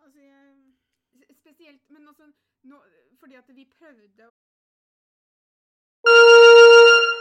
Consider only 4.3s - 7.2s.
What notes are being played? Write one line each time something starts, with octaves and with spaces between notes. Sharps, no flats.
A#4 F6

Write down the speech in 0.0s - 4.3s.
altså jeg Spesielt, men altså nå, Fordi at vi prøvde